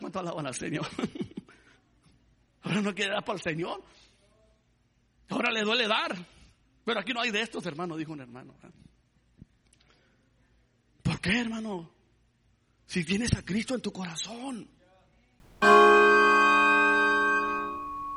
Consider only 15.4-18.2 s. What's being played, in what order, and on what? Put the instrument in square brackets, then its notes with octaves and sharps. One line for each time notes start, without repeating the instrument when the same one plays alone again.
[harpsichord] G#3 F4 G#4 [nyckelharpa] D4 D#6 [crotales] C#6 [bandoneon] G6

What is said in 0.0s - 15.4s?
¿Cuánto alaban al Señor? ahora no quiere dar para el Señor. Ahora le duele dar. Pero aquí no hay de estos, hermano, dijo un hermano. ¿Por qué, hermano? Si tienes a Cristo en tu corazón,